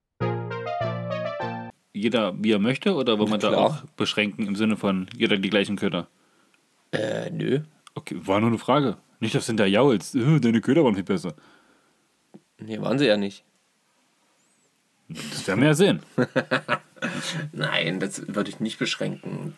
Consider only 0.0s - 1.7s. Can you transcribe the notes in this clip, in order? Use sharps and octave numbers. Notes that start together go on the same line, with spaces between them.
A#2 F3 G#4 A#4
A#4 C5
D#5 F5
A#2 F3 D5 E5
C#5 D#5
D5 E5
A#2 F3 G5 A5